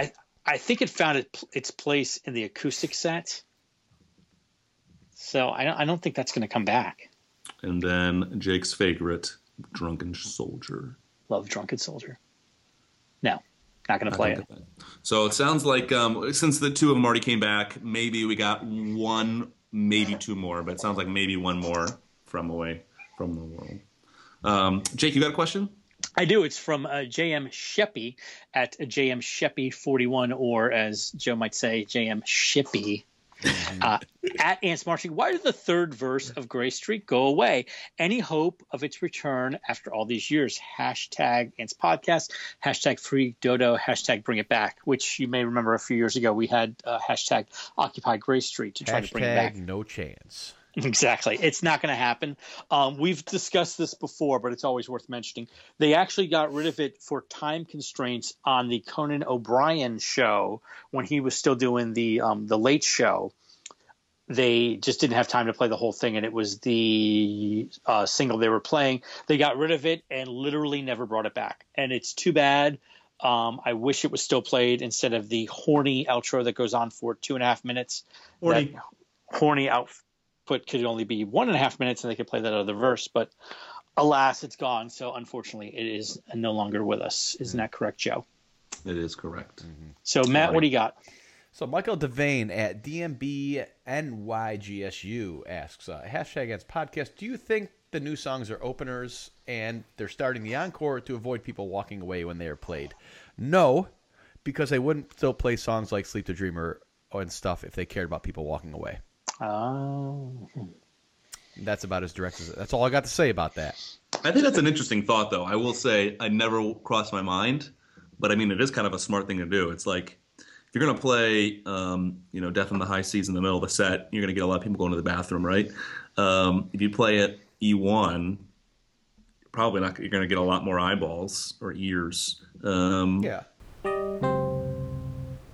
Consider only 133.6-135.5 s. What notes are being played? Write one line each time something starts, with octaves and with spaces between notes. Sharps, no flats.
G3 D5 D#5
C#2 F#2 C3 C4 C5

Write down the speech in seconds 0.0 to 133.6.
I I think it found it, its place in the acoustic set. So I don't, I don't think that's going to come back. And then Jake's favorite, Drunken Soldier. Love Drunken Soldier. No, not going to play it. So it sounds like um, since the two of them already came back, maybe we got one, maybe two more, but it sounds like maybe one more from away from the world. Um, Jake, you got a question? I do. It's from uh, JM Sheppy at JM Sheppy 41, or as Joe might say, JM Shippy. Uh, at Ants Marching, why did the third verse of Gray Street go away? Any hope of its return after all these years? Hashtag Ants Podcast, hashtag Free Dodo, hashtag Bring It Back, which you may remember a few years ago we had uh, hashtag Occupy Gray Street to try to bring it back. No chance. Exactly. It's not going to happen. Um, we've discussed this before, but it's always worth mentioning. They actually got rid of it for time constraints on the Conan O'Brien show when he was still doing the um, the Late Show. They just didn't have time to play the whole thing, and it was the uh, single they were playing. They got rid of it and literally never brought it back, and it's too bad. Um, I wish it was still played instead of the horny outro that goes on for two and a half minutes. Horny. Horny output could only be one and a half minutes, and they could play that other verse. But alas, it's gone. So unfortunately, it is no longer with us. Isn't that correct, Joe? It is correct. So Matt, what do you got? So Michael Devane at DMB NYGSU asks, uh, hashtag against podcast, do you think the new songs are openers and they're starting the encore to avoid people walking away when they are played? No, because they wouldn't still play songs like Sleep to Dream Her and stuff if they cared about people walking away. Oh, That's about as direct as That's all I got to say about that. I think that's an interesting thought, though. I will say I never crossed my mind, but I mean, it is kind of a smart thing to do. It's like if you're going to play, um, you know, Death in the High Seas in the middle of the set, you're going to get a lot of people going to the bathroom, right? Um, if you play it E1, probably not. You're going to get a lot more eyeballs or ears um, Yeah.